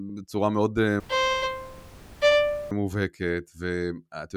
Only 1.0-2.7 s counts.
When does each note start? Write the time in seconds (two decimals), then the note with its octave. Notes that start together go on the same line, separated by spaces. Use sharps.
1.10 C5
2.22 D5